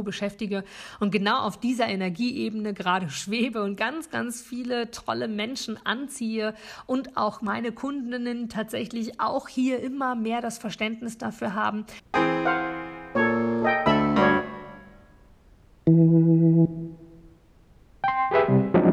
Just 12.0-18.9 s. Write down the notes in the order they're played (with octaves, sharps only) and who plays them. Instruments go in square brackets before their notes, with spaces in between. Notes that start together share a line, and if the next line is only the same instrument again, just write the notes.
[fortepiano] E3 C4 G#4 [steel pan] G5
[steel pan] C5 F5 F#5
[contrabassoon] A#2 [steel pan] A4 C#5
[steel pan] A4 D#5 G5
[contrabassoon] D2 [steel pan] A4 E5 B5 [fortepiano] E6
[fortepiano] G2 [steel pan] D4 F#4 C#5
[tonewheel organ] E3
[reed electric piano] G5 C6
G4 G#4 B4 E5
C3 G3
F3 F#3 G#3 C4 D4 D#4